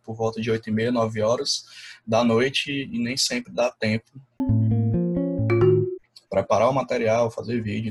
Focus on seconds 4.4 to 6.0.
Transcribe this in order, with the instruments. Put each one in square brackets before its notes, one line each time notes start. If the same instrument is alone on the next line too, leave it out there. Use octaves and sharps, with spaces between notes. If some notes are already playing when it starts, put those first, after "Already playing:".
Already playing: [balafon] C4 [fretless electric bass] C#4
[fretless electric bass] A2
A#3
F3
C#4
A2
[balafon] F4
[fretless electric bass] D#3 [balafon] F#4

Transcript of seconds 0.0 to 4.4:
por volta de 8 e meia, 9 horas da noite, e nem sempre dá tempo